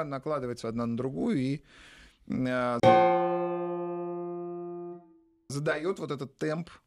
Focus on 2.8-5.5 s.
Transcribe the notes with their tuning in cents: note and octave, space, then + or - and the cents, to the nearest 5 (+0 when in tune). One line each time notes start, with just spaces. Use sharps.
F3 -5 C5 +30 F#5 +40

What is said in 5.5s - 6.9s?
задает вот этот темп